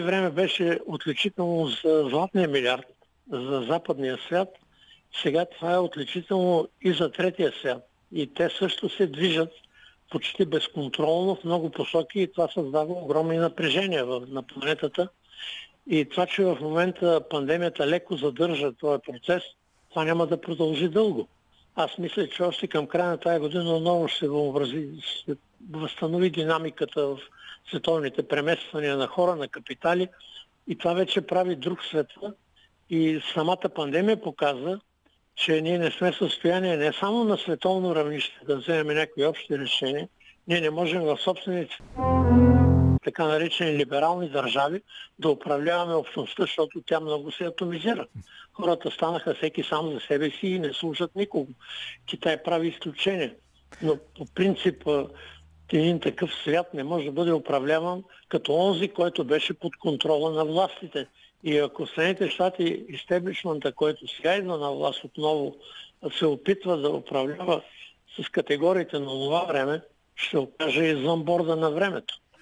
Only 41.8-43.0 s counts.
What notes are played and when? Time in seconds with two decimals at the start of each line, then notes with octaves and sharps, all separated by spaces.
41.98 F2 C3 C4
42.26 B3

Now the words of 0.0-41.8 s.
време беше отличително за златния милиард, за западния свят, сега това е отличително и за третия свят. И те също се движат почти безконтролно в много посоки и това създава огромни напрежения на планетата. И това, че в момента пандемията леко задържа този процес, това няма да продължи дълго. Аз мисля, че още към края на тази година отново ще ще възстанови динамиката в световните премествания на хора, на капитали и това вече прави друг свет. И самата пандемия показа, че ние не сме в състояние не само на световно равнище да вземем някакви общи решения, ние не можем в собствените